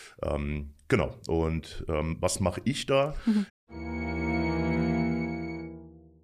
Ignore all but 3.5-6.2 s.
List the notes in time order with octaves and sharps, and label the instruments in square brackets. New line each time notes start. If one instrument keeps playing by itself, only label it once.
[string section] D#2 E3 A#3 C#7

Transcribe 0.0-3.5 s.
Ähm, genau. Und ähm, was mache ich da mhm.